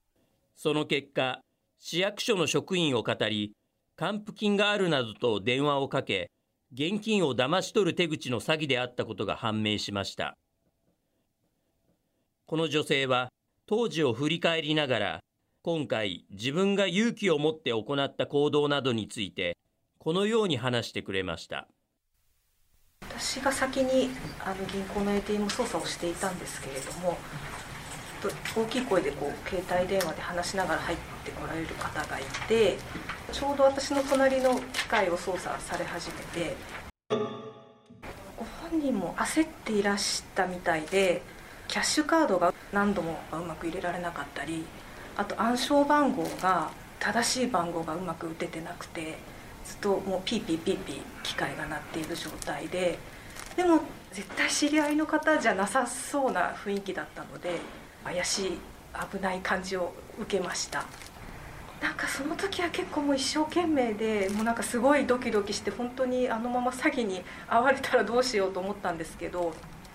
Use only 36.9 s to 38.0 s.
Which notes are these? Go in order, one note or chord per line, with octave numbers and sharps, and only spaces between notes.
B2 A3 C#4 G#4 A#5 D6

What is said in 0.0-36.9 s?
その結果、市役所の職員を語り、還付金があるなどと電話をかけ、現金を騙し取る手口の詐欺であったことが判明しました。この女性は、当時を振り返りながら、今回自分が勇気を持って行った行動などについて、このように話してくれました。私が先に あの銀行の ATM 操作をしていたんですけれども 大きい声でこう携帯電話で話しながら入ってこられる方がいてちょうど私の隣の機械を操作され始めて